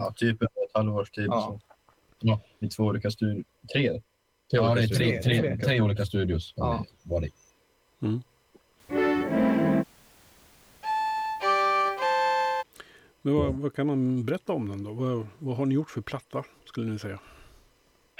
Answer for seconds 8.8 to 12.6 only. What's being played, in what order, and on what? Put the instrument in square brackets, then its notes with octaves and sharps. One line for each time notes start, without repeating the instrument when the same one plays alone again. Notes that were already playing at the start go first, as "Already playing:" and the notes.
[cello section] D4 F#4 A4
D#3 G3 A3 C4 C#4 E4
[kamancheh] A5
G4 D5
C5 A5